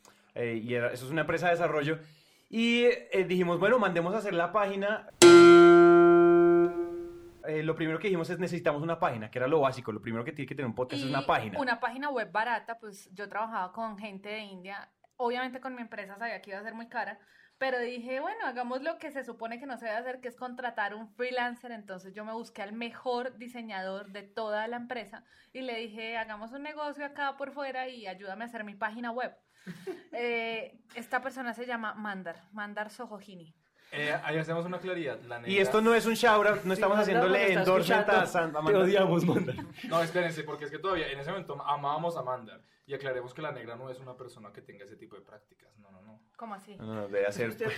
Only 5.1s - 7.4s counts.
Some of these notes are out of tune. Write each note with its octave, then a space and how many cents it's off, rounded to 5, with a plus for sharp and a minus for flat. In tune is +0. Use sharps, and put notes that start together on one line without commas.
F3 -20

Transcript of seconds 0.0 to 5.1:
Eh, y era- eso es una empresa de desarrollo, y eh, dijimos, bueno, mandemos a hacer la página,